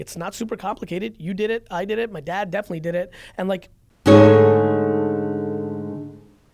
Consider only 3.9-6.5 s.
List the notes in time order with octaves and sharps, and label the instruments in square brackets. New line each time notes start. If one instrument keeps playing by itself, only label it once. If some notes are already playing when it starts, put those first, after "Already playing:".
[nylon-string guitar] G#2 D3 A3 D#4 G#4 C#5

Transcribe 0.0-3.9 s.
It's not super complicated. You did it, I did it, my dad definitely did it, and like